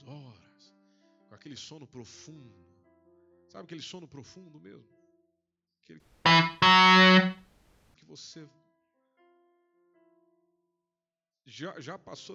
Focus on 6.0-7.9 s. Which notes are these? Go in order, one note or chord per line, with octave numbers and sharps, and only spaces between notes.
E3
F#3